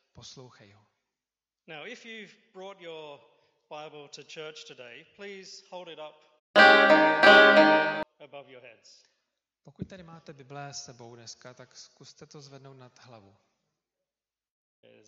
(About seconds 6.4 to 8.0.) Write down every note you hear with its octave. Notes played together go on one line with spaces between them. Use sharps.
G#3 C#4 G4
D#3
G#3 C#4 G4
D#3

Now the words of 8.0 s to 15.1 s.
above your heads. Pokud tady máte Bible s sebou dneska, tak zkuste to zvednout nad hlavu.